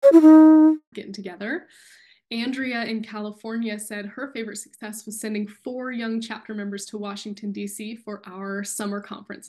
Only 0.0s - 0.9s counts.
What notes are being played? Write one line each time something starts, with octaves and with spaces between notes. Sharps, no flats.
C#5
E4
D#4